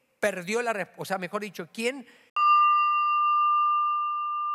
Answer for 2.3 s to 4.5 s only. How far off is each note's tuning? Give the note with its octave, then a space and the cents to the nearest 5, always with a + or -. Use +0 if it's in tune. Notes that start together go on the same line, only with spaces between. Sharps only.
D6 +30